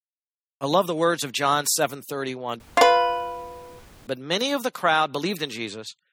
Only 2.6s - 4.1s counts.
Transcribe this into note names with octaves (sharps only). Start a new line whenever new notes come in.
F4 B4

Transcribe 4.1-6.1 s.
But many of the crowd believed in Jesus,